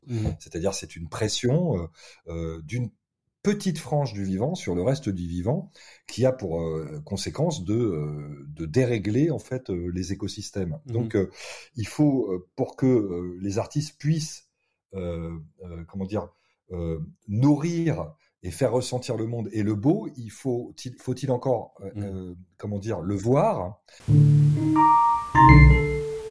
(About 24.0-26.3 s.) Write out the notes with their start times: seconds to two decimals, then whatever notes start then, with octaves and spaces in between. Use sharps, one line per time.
24.08 A2 D3
24.57 D#4
24.76 A#5 D6
25.34 G#1 C3 D#4 A#5 C6 A6
25.47 B1 D3 C7
25.71 A4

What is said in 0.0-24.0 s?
Mmh. C'est-à-dire c'est une pression euh, euh, d'une petite frange du vivant sur le reste du vivant qui a pour euh, conséquence de, euh, de dérégler en fait les écosystèmes. Mmh. Donc il faut pour que les artistes puissent comment dire nourrir et faire ressentir le monde et le beau, il faut faut-il encore euh, mm. euh, comment dire le voir?